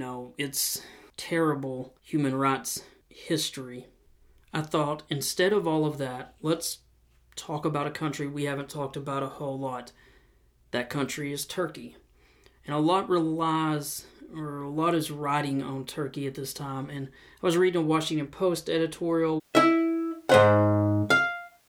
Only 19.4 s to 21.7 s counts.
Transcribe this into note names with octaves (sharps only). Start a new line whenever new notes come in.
E4 E5
G#2 C5 F#5
F5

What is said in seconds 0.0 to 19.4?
know, its terrible human rights history, I thought instead of all of that, let's talk about a country we haven't talked about a whole lot. That country is Turkey. And a lot relies, or a lot is riding on Turkey at this time. And I was reading a Washington Post editorial,